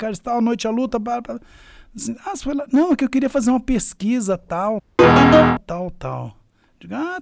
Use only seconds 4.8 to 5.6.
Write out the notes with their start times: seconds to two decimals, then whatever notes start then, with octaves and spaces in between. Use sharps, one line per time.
4.99 B2 B4
5.02 E1 E2
5.16 C#4
5.32 D#4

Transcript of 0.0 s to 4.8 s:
cara tal, noite a luta, blá, blá. Assim, ah, você foi lá? Não, é que eu queria fazer uma pesquisa, tal,